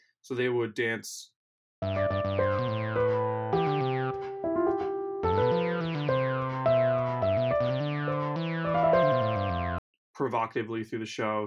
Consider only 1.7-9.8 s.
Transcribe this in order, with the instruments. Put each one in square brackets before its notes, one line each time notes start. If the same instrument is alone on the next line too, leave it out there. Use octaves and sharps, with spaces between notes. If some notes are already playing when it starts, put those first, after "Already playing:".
[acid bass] G2 [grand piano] E5
[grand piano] D5
[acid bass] G2 [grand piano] D5
[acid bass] G2
[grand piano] C5
[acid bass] B2
A2
[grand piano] B4
[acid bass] E3 [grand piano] G4
[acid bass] D3
C3
[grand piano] E4
F4
G4
G4
[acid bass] F2 [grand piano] A4
[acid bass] G2
[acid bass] B2 [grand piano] B4
[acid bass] F3
E3
D3
[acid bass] C3 [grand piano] C5
[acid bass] B2 [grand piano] E5
[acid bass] G2 [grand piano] E5
[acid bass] B2
[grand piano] D5
[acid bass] B2
C3
D3
[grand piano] C5
[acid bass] E3
[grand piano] D5
F5
E5
[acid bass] F3 [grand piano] C5
[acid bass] D3
B2
A2
G2
F2